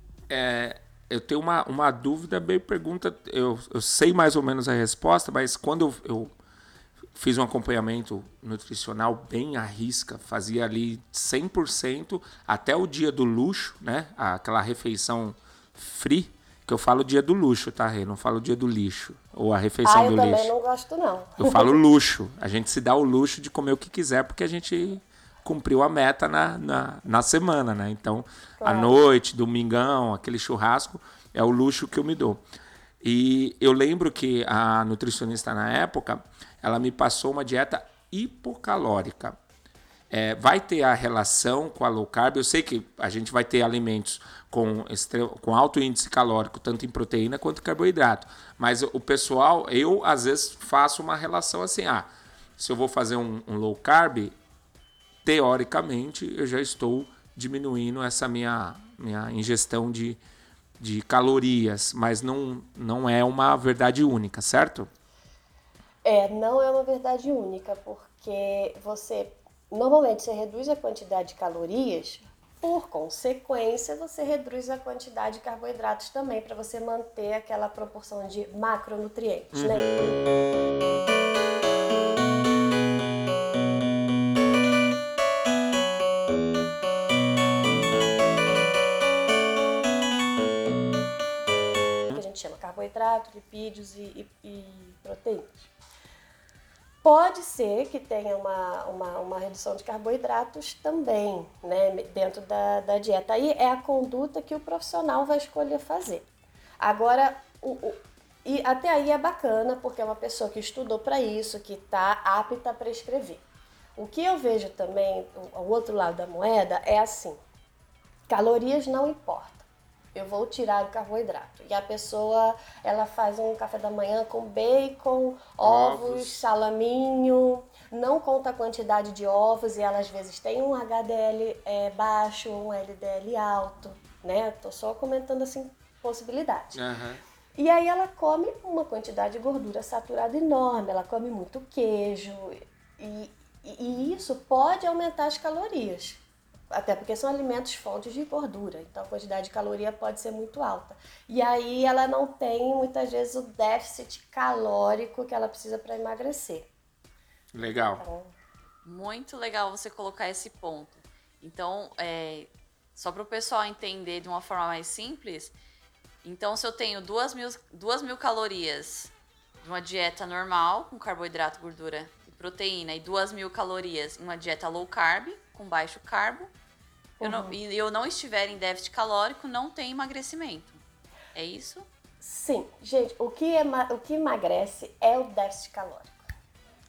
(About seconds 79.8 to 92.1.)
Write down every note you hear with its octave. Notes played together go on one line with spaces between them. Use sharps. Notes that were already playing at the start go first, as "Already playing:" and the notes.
Already playing: A2 G#4 B4
C#2
C#3
C#2
F#3
A3 B4 D5
D4 G#4 B4
F#3 E4 G#4
A3
B2 F#4
B2 F#4 A4
B2 G#4 B4
B2
F#3
B2
B2
B2
B2 A4 C#5
B4 D5
D4
B4 D5
D4
D4 C#5 E5
B3 E5 G#5
F#3 G#5 B5
F#3
E2
D4
F#3
B2 B5 D6
F#3 A5 C#6
A1 B5 D6
A5 C#6
A2
G#5 B5
A1 C#5 E5
B4 D5
F#3
B4 D5
F#3 B4 D5
C#4 B4 D5
A3 D5 F#5
C#4
B3 E5 G#5
G#5 B5
B3
A5 C#6
A2
B1
D4
D4
G#2 B5 D6
G#2 A5 C#6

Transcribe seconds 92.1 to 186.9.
né, que a gente chama carboidrato, lipídios e, e, e proteínas. Pode ser que tenha uma, uma, uma, redução de carboidratos também, né, dentro da, da dieta. Aí é a conduta que o profissional vai escolher fazer. Agora, o, o e até aí é bacana, porque é uma pessoa que estudou para isso, que está apta a prescrever. O que eu vejo também, o outro lado da moeda, é assim: calorias não importam. eu vou tirar o carboidrato. E a pessoa, ela faz um café da manhã com bacon, ovos, ovos, salaminho, não conta a quantidade de ovos e ela às vezes tem um HDL é, baixo, um LDL alto, né? Tô só comentando assim possibilidades. Uhum. E aí ela come uma quantidade de gordura saturada enorme, ela come muito queijo e, e isso pode aumentar as calorias. Até porque são alimentos fontes de gordura, então a quantidade de caloria pode ser muito alta. E aí ela não tem muitas vezes o déficit calórico que ela precisa para emagrecer. Legal. Então, muito legal você colocar esse ponto. Então, é, só para o pessoal entender de uma forma mais simples, então se eu tenho duas mil, duas mil calorias de uma dieta normal, com carboidrato, gordura e proteína, e duas mil calorias em uma dieta low carb, com baixo carbo, uhum. eu não, uhum. e eu não estiver em déficit calórico, não tem emagrecimento. É isso? Sim, gente, o que, o que emagrece é o déficit calórico.